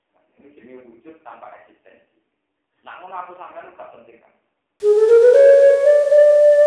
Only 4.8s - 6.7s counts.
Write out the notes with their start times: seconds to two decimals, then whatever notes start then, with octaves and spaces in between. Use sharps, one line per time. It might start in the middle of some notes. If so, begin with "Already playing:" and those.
4.83 G#4
4.96 A4
5.08 A#4
5.22 B4
5.33 C#5
5.84 D5
6.10 D5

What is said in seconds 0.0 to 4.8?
Ini wujud tanpa eksistensi. Mau aku sampai itu penting kan?